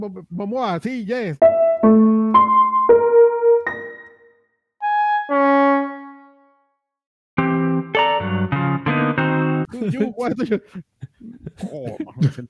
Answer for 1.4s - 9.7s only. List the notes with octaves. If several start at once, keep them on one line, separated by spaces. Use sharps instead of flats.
E5
A3
C6
A#4
A#6
G#5
C#4
E3 C4 G4
A4 D5 A#5
G2 F#3
C#3 F3
D3 A#3 B3 D#4
D#3 C4 D#4 F#4 C5